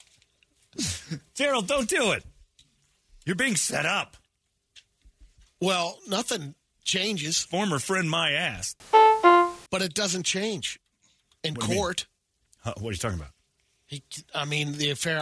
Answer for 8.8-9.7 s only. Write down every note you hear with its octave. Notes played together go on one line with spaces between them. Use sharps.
A4
F4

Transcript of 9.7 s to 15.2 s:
but it doesn't change in What do you mean? court. Huh, what are you talking about? He, I mean, the affair.